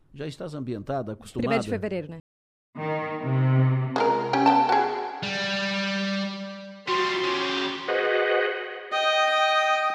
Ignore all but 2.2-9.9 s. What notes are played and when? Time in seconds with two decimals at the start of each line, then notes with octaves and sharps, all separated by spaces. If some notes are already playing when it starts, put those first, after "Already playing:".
2.78 D#3
3.22 C3
3.96 G#3 F4 A#4
4.33 C#4 G4 G5
4.46 B3 G5 A5
4.69 F#4 G#4
5.23 G3
6.88 F3 G3 F#4 C6
7.24 C#3 G4
7.88 F#4 G#4 B4 C5 D#5 F#5
8.92 D#5 G5 D#6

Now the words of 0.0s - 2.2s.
Já estás ambientada, acostumada? 1 de fevereiro, né?